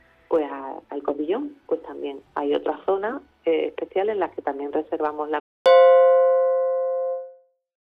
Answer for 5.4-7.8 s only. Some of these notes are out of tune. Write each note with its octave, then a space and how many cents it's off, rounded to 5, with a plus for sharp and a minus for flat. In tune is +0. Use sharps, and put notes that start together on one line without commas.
C5 +0 F5 +0